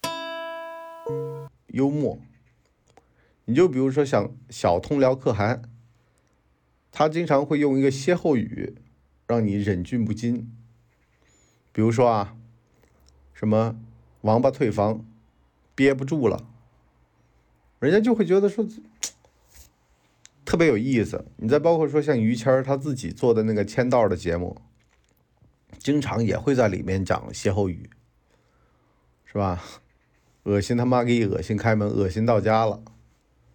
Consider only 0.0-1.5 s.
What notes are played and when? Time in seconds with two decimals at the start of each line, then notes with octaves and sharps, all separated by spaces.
0.04 E4
1.06 C#3 A#4